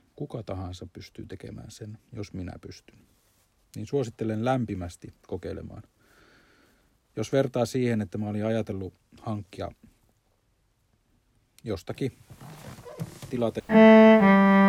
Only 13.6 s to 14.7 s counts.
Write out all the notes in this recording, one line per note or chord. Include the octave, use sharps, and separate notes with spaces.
A3
G3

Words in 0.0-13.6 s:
Kuka tahansa pystyy tekemään sen, jos minä pystyn. Niin suosittelen lämpimästi kokeilemaan. Jos vertaa siihen, että mä olin ajatellut hankkia jostakin, tilata